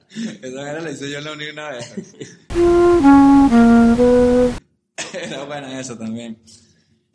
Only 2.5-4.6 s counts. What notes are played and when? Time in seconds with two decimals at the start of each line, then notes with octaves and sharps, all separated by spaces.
2.54 F4
3.02 C#4
3.49 A#3
3.96 B3